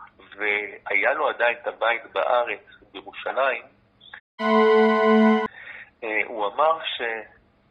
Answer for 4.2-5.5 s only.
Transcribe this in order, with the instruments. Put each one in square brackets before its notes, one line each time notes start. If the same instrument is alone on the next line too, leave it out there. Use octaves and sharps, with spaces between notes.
[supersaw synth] A3 F#5 B5 C6